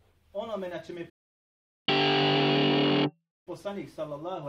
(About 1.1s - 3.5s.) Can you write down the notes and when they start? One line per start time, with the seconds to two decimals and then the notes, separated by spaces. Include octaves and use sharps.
1.89 D3 G4